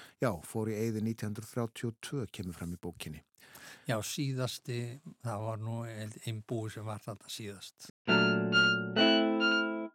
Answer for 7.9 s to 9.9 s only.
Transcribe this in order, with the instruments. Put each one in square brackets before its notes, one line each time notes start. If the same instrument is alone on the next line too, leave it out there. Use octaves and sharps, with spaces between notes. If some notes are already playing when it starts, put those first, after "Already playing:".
[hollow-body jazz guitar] A#2 F#3 A3 D4 [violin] F6
[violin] F6
[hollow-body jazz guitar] A3 C4 E4 [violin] F#6
[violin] F6